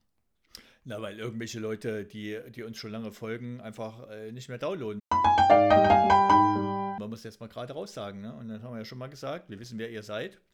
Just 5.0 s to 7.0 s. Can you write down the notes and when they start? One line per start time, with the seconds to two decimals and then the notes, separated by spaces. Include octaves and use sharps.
5.11 B5
5.24 G#5
5.38 G5
5.50 G#2 D5 F5
5.70 D#5 G5
5.76 G3
5.84 G5
5.90 F5 G#5
6.04 G3
6.10 G5 B5
6.29 G#2 G5 B5
6.56 G3